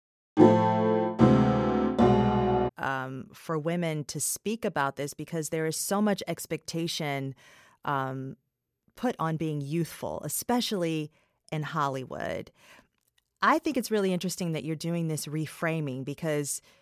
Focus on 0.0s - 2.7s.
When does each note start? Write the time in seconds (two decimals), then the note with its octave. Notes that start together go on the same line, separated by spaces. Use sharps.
0.37 A2 F3 A3
1.19 D2 C3 E3 G#3
1.99 C2 B2 G#3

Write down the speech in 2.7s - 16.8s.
um, for women to speak about this because there is so much expectation um, put on being youthful, especially in Hollywood. I think it's really interesting that you're doing this reframing because